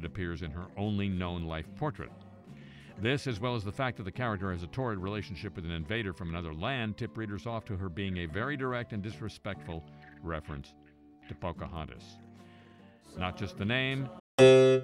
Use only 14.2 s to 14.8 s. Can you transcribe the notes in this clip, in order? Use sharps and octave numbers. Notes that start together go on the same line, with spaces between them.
C3